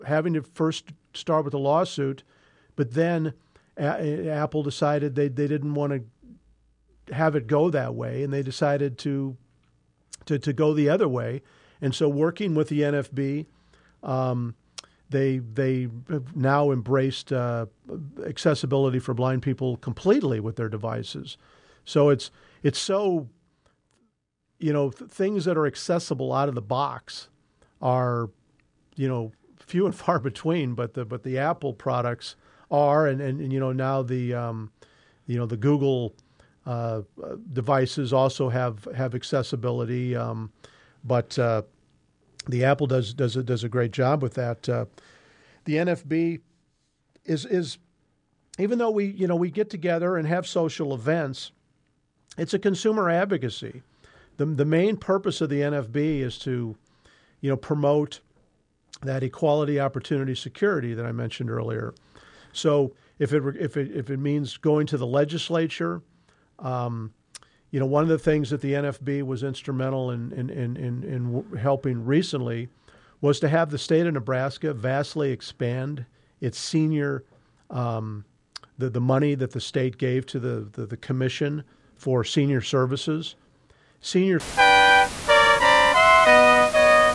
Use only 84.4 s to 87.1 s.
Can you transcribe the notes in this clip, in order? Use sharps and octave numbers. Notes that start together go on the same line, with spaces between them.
D4 B4 G5
A#4 C#5 D5
C#4 C5 D5 A#5 B5
E5 F#5 C6
B3 D#5
B3 C#5 D#5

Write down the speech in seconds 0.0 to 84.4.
having to first start with a lawsuit, but then Apple decided they they didn't want to have it go that way, and they decided to to to go the other way. And so, working with the NFB, um, they they have now embraced uh, accessibility for blind people completely with their devices. So it's it's so you know th- things that are accessible out of the box are you know few and far between. But the but the Apple products are, and, and, and you know now the um, you know the Google uh, devices also have have accessibility, um, but uh, the Apple does does a, does a great job with that. Uh, the NFB is is even though we you know we get together and have social events, it's a consumer advocacy. The the main purpose of the NFB is to you know promote that equality, opportunity, security that I mentioned earlier. So if it if it if it means going to the legislature, um, you know, one of the things that the NFB was instrumental in in, in, in, in helping recently was to have the state of Nebraska vastly expand its senior um, the the money that the state gave to the, the, the commission for senior services. Senior